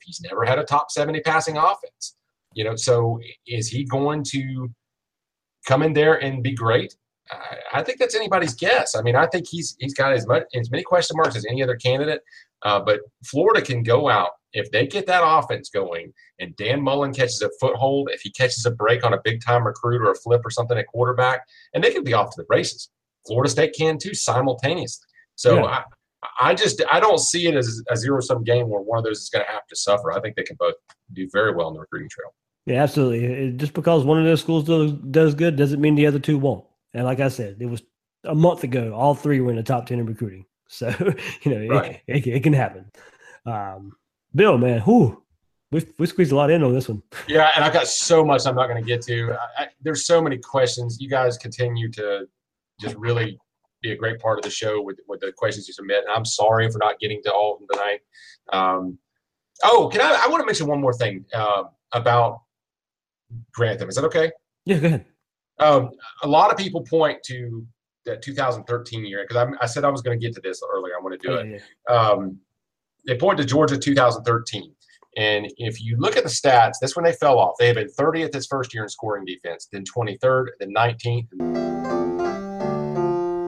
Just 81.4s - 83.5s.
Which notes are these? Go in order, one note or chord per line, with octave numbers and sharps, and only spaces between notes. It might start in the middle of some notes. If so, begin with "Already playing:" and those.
Already playing: E2 F3
G3 E5
C5
F2 D5
F4
G3 E4
D2 D4
F3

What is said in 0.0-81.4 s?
He's never had a top 70 passing offense. You know, so is he going to come in there and be great? I, I think that's anybody's guess. I mean, I think he's he's got as much as many question marks as any other candidate. Uh, but Florida can go out if they get that offense going and Dan Mullen catches a foothold, if he catches a break on a big time recruit or a flip or something at quarterback, and they can be off to the races. Florida State can too simultaneously. So yeah. I, just I don't see it as a zero sum game where one of those is going to have to suffer. I think they can both do very well in the recruiting trail. Yeah, absolutely. Just because one of those schools does, does good doesn't mean the other two won't. And like I said, it was a month ago, all three were in the top 10 in recruiting. So, you know, right. it, it, it, can happen. Um, Bill, man, whoo, we we squeezed a lot in on this one. Yeah, and I've got so much I'm not going to get to. I, I, there's so many questions. You guys continue to just really be a great part of the show with, with the questions you submit. And I'm sorry for not getting to all of them tonight. Um, oh, can I? I want to mention one more thing uh, about Grantham. Is that okay? Yeah, go ahead. Um, a lot of people point to that 2013 year because I, I, said I was going to get to this earlier. I want to do oh, it. Yeah. Um, they point to Georgia 2013. And if you look at the stats, that's when they fell off. They had been 30th his first year in scoring defense, then 23rd, then 19th, and